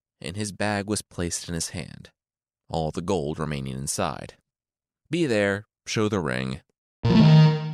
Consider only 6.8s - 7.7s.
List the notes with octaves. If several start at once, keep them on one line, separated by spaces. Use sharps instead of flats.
A#2
F3
A3
D#3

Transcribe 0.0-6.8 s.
and his bag was placed in his hand, all the gold remaining inside. Be there, show the ring,